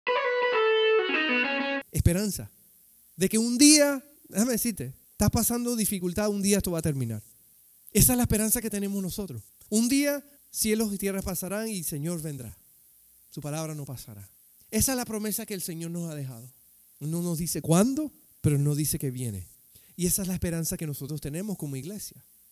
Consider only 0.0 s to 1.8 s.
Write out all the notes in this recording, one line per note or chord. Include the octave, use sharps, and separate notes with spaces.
B4
C#5
B4
B4
A4
F#4
C#4
D#4
B3
C#4
C#4